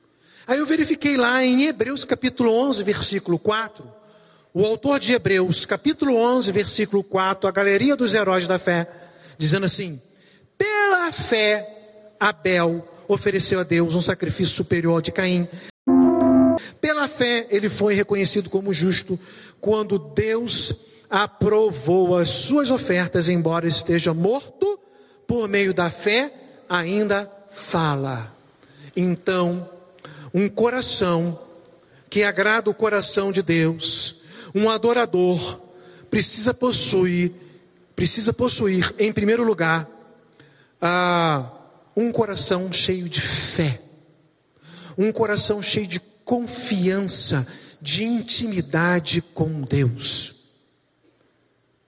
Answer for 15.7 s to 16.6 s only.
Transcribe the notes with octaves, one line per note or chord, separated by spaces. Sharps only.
C4 F4
E4
C4 E4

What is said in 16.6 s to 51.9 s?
Pela fé, ele foi reconhecido como justo quando Deus aprovou as suas ofertas, embora esteja morto, por meio da fé, ainda fala. Então, um coração que agrada o coração de Deus, um adorador, precisa possuir, precisa possuir, em primeiro lugar, ah, um coração cheio de fé, um coração cheio de confiança, de intimidade com Deus.